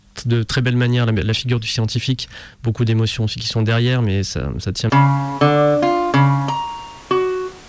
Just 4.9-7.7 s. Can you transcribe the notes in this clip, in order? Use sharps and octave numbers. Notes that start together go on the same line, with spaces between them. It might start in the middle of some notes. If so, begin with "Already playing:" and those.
C#3
D3
F4
C#3
A#5
F#4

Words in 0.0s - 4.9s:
de très belle manière la, la figure du scientifique, beaucoup d'émotions aussi qui sont derrière, mais ça, ça tient.